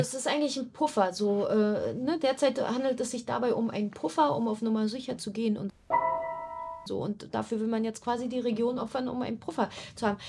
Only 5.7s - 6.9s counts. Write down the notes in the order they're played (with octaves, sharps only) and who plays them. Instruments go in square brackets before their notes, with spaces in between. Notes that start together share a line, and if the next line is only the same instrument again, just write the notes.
[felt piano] E5 A#5 B5